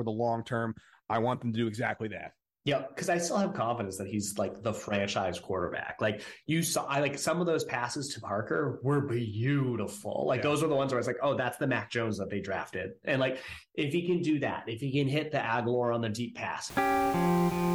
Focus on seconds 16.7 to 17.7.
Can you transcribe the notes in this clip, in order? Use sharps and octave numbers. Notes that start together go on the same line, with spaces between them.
C#4 G4
F3
F3